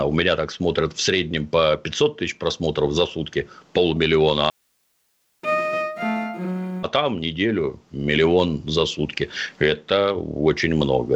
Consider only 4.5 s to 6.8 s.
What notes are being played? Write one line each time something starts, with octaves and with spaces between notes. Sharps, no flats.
D#5
A3 F5
F#3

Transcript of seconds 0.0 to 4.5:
У меня так смотрят в среднем по 500 тысяч просмотров за сутки. Полмиллиона.